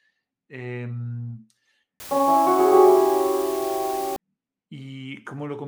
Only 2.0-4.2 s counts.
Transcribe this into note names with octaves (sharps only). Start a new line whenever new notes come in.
C#4
E4
F#4
G#4
G4
E4